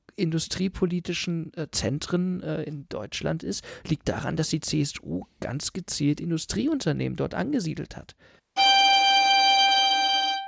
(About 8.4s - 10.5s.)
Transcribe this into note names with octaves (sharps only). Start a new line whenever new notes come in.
G5 G6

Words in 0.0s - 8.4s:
industriepolitischen äh, Zentren äh, in Deutschland ist, liegt daran, dass die CSU ganz gezielt Industrieunternehmen dort angesiedelt hat.